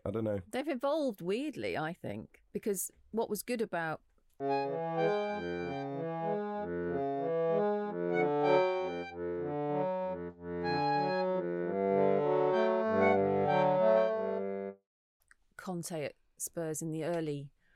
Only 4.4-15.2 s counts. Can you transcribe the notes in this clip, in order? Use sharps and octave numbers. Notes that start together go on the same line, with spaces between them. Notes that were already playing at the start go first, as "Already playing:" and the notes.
Already playing: C#3
G#5
E3
G#3 G5
F2
C#3
E3
G#3
F2
C#3
E3
G#3
F2
D3 F#5
F#3 G5
F2
F2
D3
F#3
F2
F2
D3 G#5
F#3
F2
G2
D3
F#3
A3 G5
G2
F#5
D3
F#3 G5
A3
G5
G2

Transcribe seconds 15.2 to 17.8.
Conte at Spurs in the early